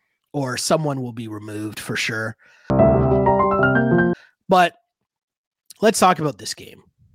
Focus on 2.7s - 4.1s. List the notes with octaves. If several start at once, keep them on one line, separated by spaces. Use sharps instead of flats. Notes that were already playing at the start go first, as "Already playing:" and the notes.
Already playing: C2
D2 E5
C3
G3
G3 A#5
G3 C6
E6
C3 F6
A#3 G6
F3
G6